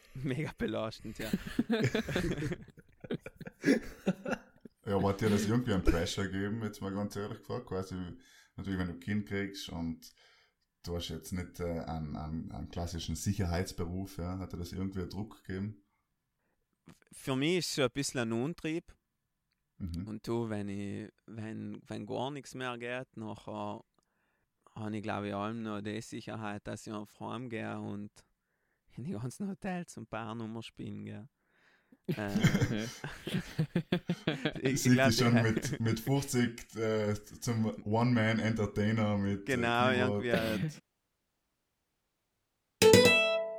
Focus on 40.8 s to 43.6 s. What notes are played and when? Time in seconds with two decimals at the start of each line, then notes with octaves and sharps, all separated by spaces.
42.82 A4
42.93 B4
43.05 E5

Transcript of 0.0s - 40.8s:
mega belastend, ja. Ja, aber hat dir das irgendwie einen Pressure gegeben, jetzt mal ganz ehrlich gefragt? Quasi, natürlich, wenn du ein Kind kriegst und du hast jetzt nicht äh, einen, einen, einen klassischen Sicherheitsberuf, ja, hat dir das irgendwie einen Druck gegeben? Für mich ist es so ein bisschen ein Untrieb. Mhm. Und du, wenn ich, wenn, wenn gar nichts mehr geht, nachher habe ich glaube ich allem noch die Sicherheit, dass ich auf Heim gehe und in die ganzen Hotels ein paar Nummer spielen gehe. Äh, ich, Sieg glaub, schon mit, mit 50 äh, zum One-Man-Entertainer mit Genau, äh, irgendwie äh,